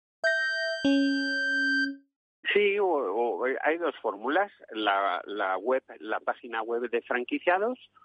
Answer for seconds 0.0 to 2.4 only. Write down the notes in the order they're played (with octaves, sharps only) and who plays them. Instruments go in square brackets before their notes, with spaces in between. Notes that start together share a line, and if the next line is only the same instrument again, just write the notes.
[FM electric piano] E5 A#6 [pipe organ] G6
[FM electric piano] C#4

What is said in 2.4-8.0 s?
Sí, hay dos fórmulas, la, web, la página web de franquiciados